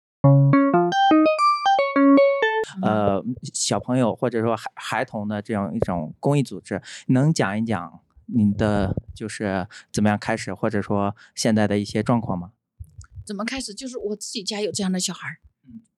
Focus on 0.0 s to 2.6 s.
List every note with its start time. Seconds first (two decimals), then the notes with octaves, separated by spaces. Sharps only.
0.24 C#3
0.53 C#4
0.74 F3
0.92 G5
1.11 D#4
1.26 D#5
1.39 D6
1.66 G5
1.79 C#5
1.96 C#4
2.17 C#5
2.42 A4